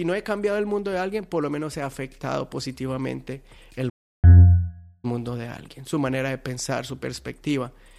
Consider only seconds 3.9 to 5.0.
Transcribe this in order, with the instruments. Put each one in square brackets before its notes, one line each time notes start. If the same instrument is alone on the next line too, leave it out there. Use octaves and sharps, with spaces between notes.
[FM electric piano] F2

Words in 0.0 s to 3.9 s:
no he cambiado el mundo de alguien, por lo menos ha afectado positivamente el